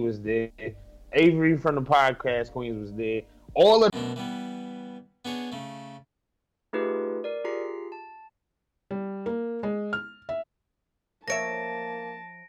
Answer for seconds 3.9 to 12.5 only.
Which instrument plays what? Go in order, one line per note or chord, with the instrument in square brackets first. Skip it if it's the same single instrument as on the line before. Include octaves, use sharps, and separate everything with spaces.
[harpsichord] F#2 B2 A3 D4
E3 G3 B3
B3 D4 G#4 C#5
C#3 A3
[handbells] A3 D#4 F4 G4 G#4 B4
A#4 D5
F4 G4 G#4 A#5 B6 C7
A5
[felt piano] G3
A#3
G#3
F6
E5
[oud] F3 C#5 E5 [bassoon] A#3 [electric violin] A5 [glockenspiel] A#6 D7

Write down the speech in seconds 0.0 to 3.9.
was there. Avery from the podcast Queens was there. All of